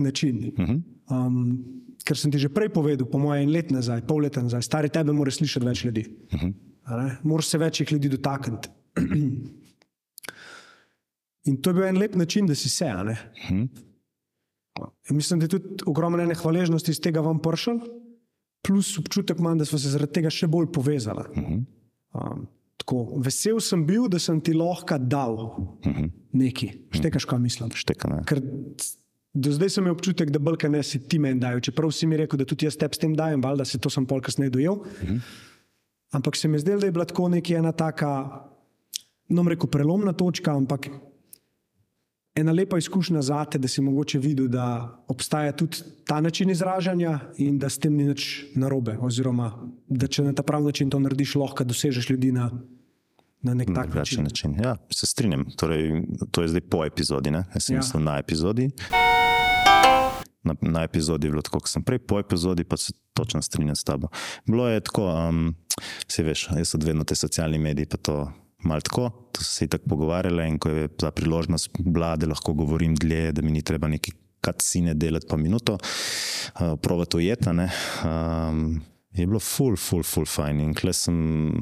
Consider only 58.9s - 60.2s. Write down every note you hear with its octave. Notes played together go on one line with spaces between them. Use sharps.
A#4 F#5
E4 G4
C4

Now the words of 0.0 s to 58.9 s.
način. Um, ker sem ti že prej povedal, po mojem, en let nazaj, pol leta nazaj, stari tebe mora slišati več ljudi. A ne? Moraš se večjih ljudi dotakniti. In to je bil en lep način, da si se. a ne? Ja, mislim, da je tudi ogromno ene hvaležnosti iz tega vam pršel, plus občutek imam, da smo se zaradi tega še bolj povezali. Um, tako, vesel sem bil, da sem ti lahko dal nekaj. Štekaš, kaj mislim. Šteka, ne? Ker do zdaj sem imel občutek, da bolj ne si ti meni dajo. Čeprav si mi rekel, da tudi jaz tebi s tem dajem, valjda se to sem pol kasneje dojel. Ampak se mi je zdelo, da je bila tako neka ena taka, no, rekel prelomna točka, ampak ena lepa izkušnja za te, da si mogoče videl, da obstaja tudi ta način izražanja in da s tem ni nič narobe. Oziroma, da če na ta pravi način to narediš, lahko dosežeš ljudi na, na nek Na tak način. način. Ja, se strinjam. Torej, to je zdaj po epizodi. Ne? Jaz sem Ja. ja. mislil na epizodi.